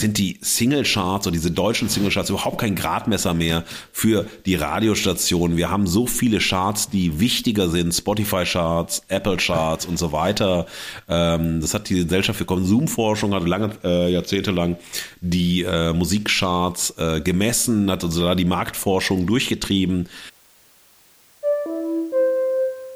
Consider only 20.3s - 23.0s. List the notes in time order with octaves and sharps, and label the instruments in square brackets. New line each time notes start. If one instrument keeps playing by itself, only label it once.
[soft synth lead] D5
E4
C5